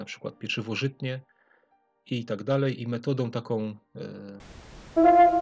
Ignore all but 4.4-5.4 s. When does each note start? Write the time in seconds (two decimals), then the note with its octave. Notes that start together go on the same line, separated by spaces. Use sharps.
4.96 E4
5.04 F4
5.16 F4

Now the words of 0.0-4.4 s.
przykład pieczywo żytnie i tak dalej i metodą taką